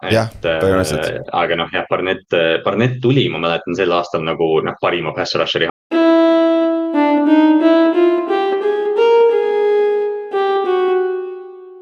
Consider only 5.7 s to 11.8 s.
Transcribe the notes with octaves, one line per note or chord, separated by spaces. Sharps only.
E4
D4
D#4
E4
F4
G4
G#4
A#4
G#4
G4
F#4